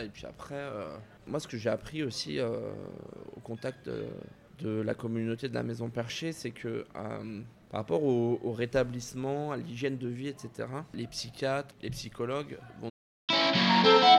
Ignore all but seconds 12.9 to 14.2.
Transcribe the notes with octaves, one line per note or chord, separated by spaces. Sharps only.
C#4 E4
F#3 A#3
A#5
C4 A4
E4 F#5